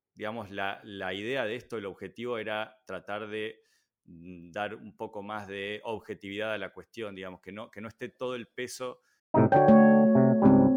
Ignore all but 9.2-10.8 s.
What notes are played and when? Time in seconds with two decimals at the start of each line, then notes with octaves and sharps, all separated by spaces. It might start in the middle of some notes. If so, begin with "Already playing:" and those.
9.34 A2 C3 D#4
9.52 D3 F#4 C#5 G5
9.68 A3 C#5
10.15 C3
10.42 C#2 G#2 G3 A3 C4